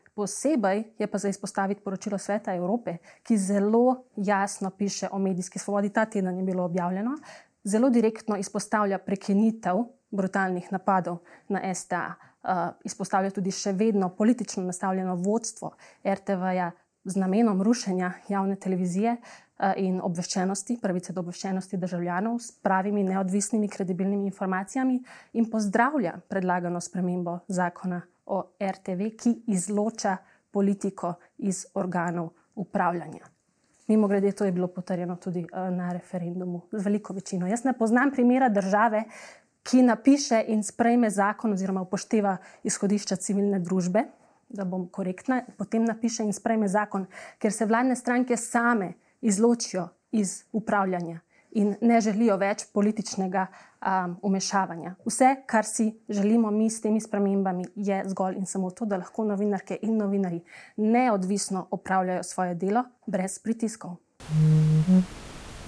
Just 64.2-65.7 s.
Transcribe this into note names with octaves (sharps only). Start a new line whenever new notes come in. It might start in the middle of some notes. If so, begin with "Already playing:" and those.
D#3
F#3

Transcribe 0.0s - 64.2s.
Posebej je pa za izpostaviti poročilo Sveta Evrope, ki zelo jasno piše o medijski svobodi. Ta teden je bilo objavljeno, zelo direktno izpostavlja prekinitev brutalnih napadov na STA. Uh, izpostavlja tudi še vedno politično nastavljeno vodstvo RTV-ja z namenom rušenja javne televizije uh, in obveščenosti, pravice do obveščenosti državljanov s pravimi, neodvisnimi, kredibilnimi informacijami in pozdravlja predlagano spremembo zakona o RTV, ki izloča politiko iz organov upravljanja. Mimo grede, to je bilo potrjeno tudi uh, na referendumu z veliko večino. Jaz ne poznam primera države, ki napiše in sprejme zakon oziroma upošteva izhodišča civilne družbe, da bom korektna, potem napiše in sprejme zakon, ker se vladne stranke same izločijo iz upravljanja in ne želijo več političnega um, umešavanja. Vse, kar si želimo mi s temi spremembami, je zgolj in samo to, da lahko novinarke in novinari neodvisno opravljajo svoje delo brez pritiskov.